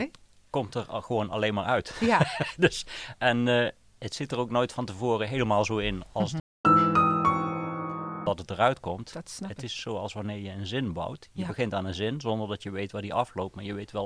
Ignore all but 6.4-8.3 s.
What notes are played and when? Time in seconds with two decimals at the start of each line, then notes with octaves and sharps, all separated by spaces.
6.65 G#2 E3 E6
6.95 D#6
7.25 C#6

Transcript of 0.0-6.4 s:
Nee? Het komt er gewoon alleen maar uit. Ja, dus, en eh, het zit er ook nooit van tevoren helemaal zo in als Mhm.